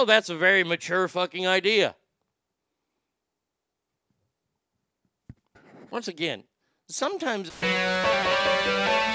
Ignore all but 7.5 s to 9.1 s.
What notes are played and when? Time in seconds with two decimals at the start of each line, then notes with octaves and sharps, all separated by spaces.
7.63 F#3 B4
8.04 A3 C#5
8.13 G3
8.22 F#3 C#5
8.31 G3
8.46 C#5
8.66 B4
8.86 A3 C#5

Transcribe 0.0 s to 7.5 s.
that's a very mature fucking idea. Once again, sometimes